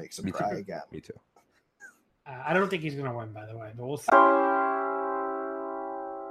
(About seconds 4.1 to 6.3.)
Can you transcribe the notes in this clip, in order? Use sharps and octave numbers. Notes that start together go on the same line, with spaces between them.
C#4 E4 G4 C5